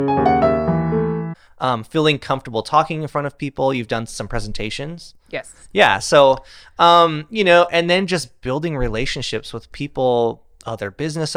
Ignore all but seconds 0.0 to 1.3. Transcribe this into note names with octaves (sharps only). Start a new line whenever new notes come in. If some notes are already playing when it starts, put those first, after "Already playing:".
Already playing: C#3
G#5
D#2
F#5
D#2 E5
E3
A3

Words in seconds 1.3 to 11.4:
Um, feeling comfortable talking in front of people. You've done some presentations. Yes. Yeah. So, um, you know, and then just building relationships with people, other business